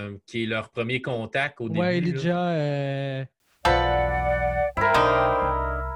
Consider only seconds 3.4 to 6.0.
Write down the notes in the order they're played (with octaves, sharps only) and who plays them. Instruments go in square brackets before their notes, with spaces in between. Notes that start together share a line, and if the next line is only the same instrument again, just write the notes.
[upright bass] B1 E2 [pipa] F3 A4 B4 [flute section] D5 F#5
[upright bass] G2 [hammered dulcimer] E4 A#4 [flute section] C5 G5
[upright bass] B1 [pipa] D3 D4 D#4
[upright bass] C2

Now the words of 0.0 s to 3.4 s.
qui est leur premier contact au début. Ouais, Elijah.